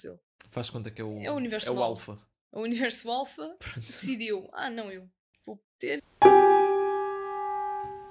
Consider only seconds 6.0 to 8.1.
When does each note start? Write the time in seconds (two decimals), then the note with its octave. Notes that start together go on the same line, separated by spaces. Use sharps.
6.22 G4 G#5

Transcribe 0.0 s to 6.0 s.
dele. Faz conta que é o, É o universo é o. Alpha. O universo Alpha decidiu: ah, não, eu ter